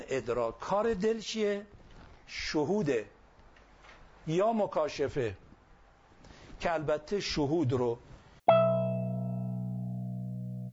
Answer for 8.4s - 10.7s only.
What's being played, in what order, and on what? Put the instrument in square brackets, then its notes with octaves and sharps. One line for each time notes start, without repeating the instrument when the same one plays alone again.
[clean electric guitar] B1 E5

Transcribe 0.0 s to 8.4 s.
ادراک. کار دل چیه؟ شهوده. یا مکاشفه. که البته شهود رو